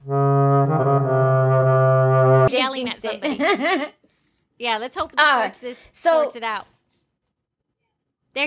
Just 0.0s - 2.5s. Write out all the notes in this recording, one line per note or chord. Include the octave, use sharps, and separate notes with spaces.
C#3
D#3
C3
C#3
C3
C3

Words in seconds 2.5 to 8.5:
just yelling at it. yeah, let's hope this Uh, sorts this so- sorts it out. There